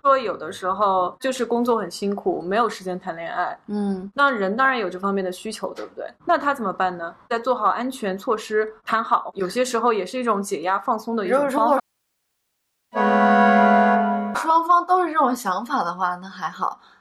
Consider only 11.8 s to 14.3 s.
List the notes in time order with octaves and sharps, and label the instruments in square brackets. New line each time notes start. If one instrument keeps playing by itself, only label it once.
[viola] G#3 B5 [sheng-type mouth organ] A3 B3 C#5 [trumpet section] F5